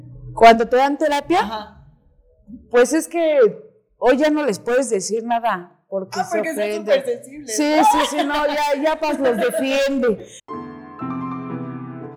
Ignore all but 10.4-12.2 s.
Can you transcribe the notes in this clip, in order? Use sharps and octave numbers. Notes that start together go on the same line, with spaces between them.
E2 D3 A3 C6
E2 C3 F3 C4 E6
D6
C6
D6
C3 E3 B3
D3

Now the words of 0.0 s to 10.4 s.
Cuando te dan terapia, Ajá. pues es que hoy ya no les puedes decir nada porque, Ah, porque se son ofenden. súper sensibles. Sí, sí, sí, no, ya, ya Paz los defiende.